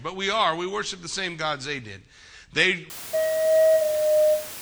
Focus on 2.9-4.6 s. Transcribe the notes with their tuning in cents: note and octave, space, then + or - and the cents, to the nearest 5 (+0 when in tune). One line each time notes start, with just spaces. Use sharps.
D#5 +35
D#5 -30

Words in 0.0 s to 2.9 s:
but we are. We worship the same gods they did. They